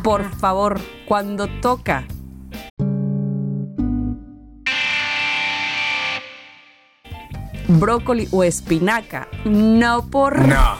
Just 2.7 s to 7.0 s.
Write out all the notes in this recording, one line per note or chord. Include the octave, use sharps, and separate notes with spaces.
C#3 G3
G#1 B3 D4
C4 D4